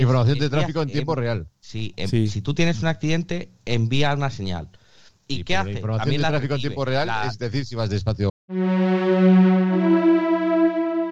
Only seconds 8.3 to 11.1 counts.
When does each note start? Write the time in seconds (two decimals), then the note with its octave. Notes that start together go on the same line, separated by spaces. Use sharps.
8.48 F#3
9.66 E4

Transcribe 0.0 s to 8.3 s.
Información de envía- tráfico en tiempo em- real. Sí, em- Sí. si tú tienes un accidente, envía una señal. ¿Y, Sí, qué hace? La información También de la tráfico en tiempo real La- es decir si vas despacio